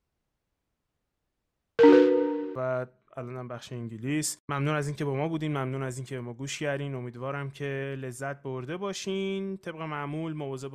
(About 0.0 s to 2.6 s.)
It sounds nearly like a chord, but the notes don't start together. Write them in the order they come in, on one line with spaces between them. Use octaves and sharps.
A#4 D4 F#4 B4